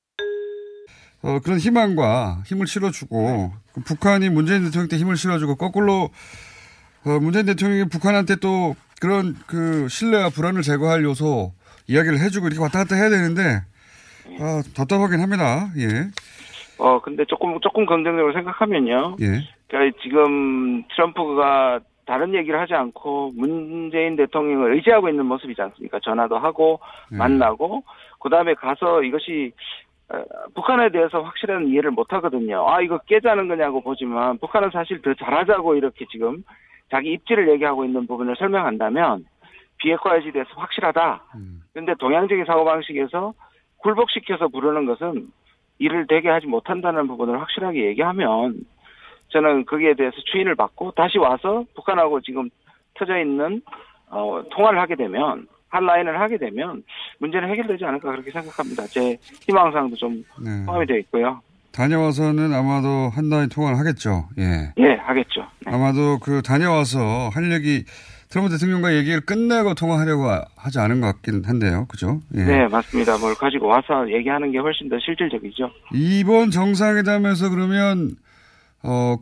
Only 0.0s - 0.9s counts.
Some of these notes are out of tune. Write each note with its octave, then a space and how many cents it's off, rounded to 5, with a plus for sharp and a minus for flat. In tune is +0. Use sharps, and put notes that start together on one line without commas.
G#4 -15